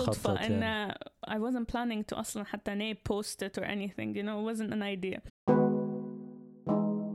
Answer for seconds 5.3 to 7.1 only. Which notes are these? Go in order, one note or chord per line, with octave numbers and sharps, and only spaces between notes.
D#3 G#3 B3 F#4 B4
E3 G#3 D#4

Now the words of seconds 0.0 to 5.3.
المخطط إن يعني I wasn't planning to أصلا حتى ني post it or anything you know it wasn't an idea.